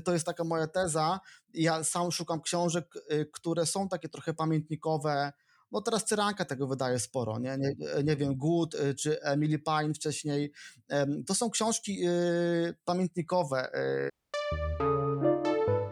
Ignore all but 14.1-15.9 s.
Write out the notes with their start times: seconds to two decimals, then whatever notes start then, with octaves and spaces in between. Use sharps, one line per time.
14.34 D5
14.52 D#2
14.80 C#3 A4 D#6
15.21 D#4 F4 D5
15.45 A4
15.68 G#2 B4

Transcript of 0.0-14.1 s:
to jest taka moja teza. Ja sam szukam książek, które są takie trochę pamiętnikowe, no teraz Cyranka tego wydaje sporo, nie, nie, nie wiem, Good y, czy Emily Pine wcześniej. To są książki y, pamiętnikowe,